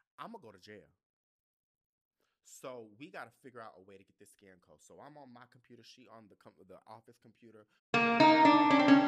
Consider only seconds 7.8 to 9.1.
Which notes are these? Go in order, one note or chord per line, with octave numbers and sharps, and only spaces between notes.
A#3
D#4
D4
C#4
C4
C#4